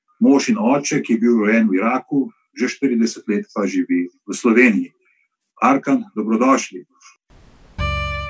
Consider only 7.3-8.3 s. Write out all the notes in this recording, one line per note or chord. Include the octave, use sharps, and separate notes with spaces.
C#2 F#2 D5